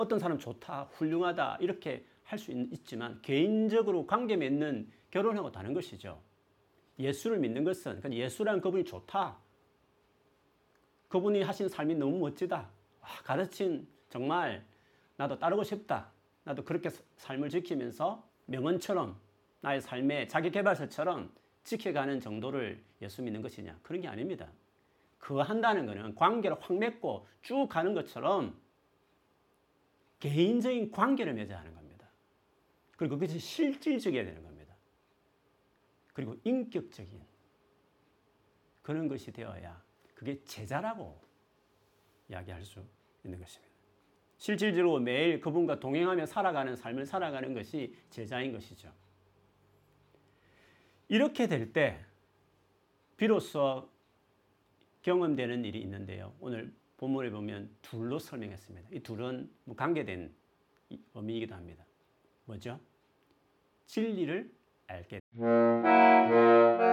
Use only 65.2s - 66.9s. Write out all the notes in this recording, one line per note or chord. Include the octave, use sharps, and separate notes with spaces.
A#2
F#3 A#3 E4
A#2
F#3 A#3